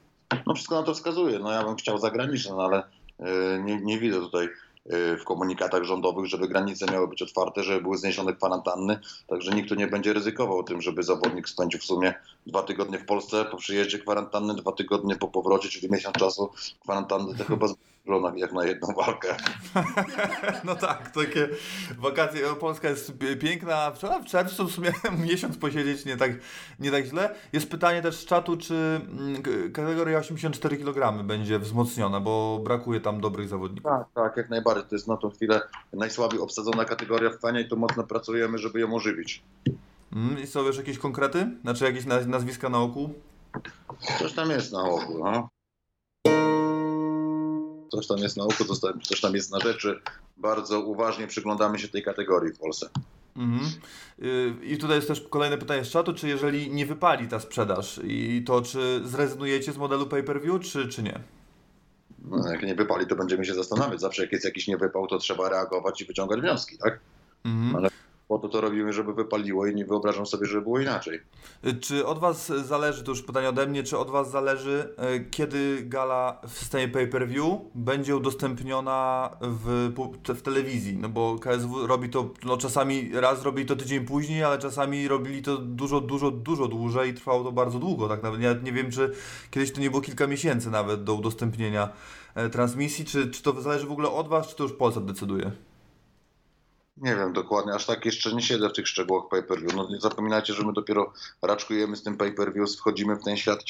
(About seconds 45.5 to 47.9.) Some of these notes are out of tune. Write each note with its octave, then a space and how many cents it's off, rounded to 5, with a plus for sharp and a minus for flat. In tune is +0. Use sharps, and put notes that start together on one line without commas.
D#3 +0 A#4 +0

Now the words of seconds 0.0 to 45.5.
No wszystko na to wskazuje. No ja bym chciał zagraniczne, no ale y, nie, nie widzę tutaj w komunikatach rządowych, żeby granice miały być otwarte, żeby były zniesione kwarantanny, także nikt tu nie będzie ryzykował tym, żeby zawodnik spędził w sumie dwa tygodnie w Polsce po przyjeździe kwarantanny, dwa tygodnie po powrocie, czyli miesiąc czasu kwarantanny, to chyba na- jak na jedną walkę. No tak, takie wakacje. Polska jest pi- piękna, a w czerwcu w sumie miesiąc posiedzieć nie tak, nie tak źle. Jest pytanie też z czatu, czy mm, kategoria 84 kg będzie wzmocniona, bo brakuje tam dobrych zawodników. Tak, tak, jak najbardziej. To jest na tą chwilę najsłabiej obsadzona kategoria w fanie i to mocno pracujemy, żeby ją ożywić. Mm, I są już jakieś konkrety? Znaczy jakieś naz- nazwiska na oku? Coś tam jest na oku, no.